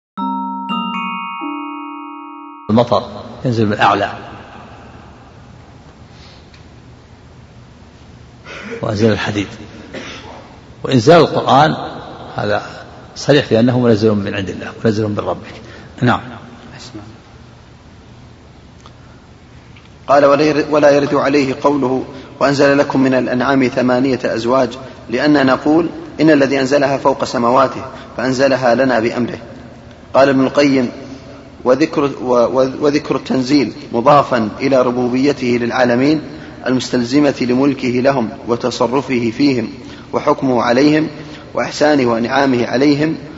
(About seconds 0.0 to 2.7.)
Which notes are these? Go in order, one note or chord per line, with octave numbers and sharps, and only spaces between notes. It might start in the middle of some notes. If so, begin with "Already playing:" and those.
G3 C4 A#5 E6
F#3 G3 A#3 D#6 E6 F7
C#6 C#7 D#7
D4 E4 G#5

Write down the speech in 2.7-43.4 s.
المطر. ينزل من أعلى. وأنزل الحديد وإنزال القرآن هذا صريح في أنه منزل من عند الله منزل من ربك. نعم. قال ولا يرد عليه قوله وأنزل لكم من الأنعام ثمانية أزواج لأن نقول إن الذي أنزلها فوق سماواته فأنزلها لنا بأمره. قال ابن القيم وذكر, وذكر التنزيل مضافا إلى ربوبيته للعالمين المستلزمة لملكه لهم وتصرفه فيهم وحكمه عليهم وإحسانه وإنعامه عليهم